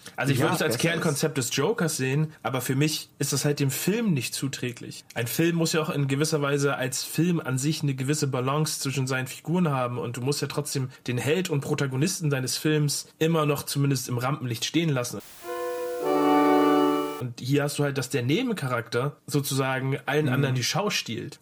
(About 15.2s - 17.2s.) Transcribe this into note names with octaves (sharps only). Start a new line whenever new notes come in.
F4 B4
D#3 D4 F#4 A4 D5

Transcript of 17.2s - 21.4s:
Und hier hast du halt, dass der Nebencharakter sozusagen allen Mhm. anderen die Schau stiehlt.